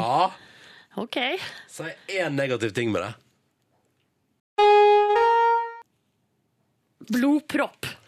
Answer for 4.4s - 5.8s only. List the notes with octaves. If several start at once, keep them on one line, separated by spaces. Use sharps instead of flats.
G#4
G#4
A#4